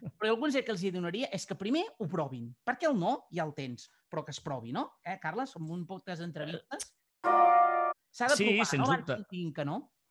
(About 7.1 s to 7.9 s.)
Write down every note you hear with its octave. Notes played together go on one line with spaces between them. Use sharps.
F#3 F4 D5 D#5